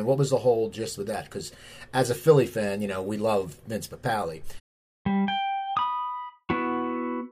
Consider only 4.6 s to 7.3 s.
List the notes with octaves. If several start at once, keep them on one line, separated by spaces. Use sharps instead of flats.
G3
G5
B5 D#6
B3 E4 F#4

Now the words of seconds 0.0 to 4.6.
what was the whole gist with that? Because as a Philly fan, you know, we love Vince Papale,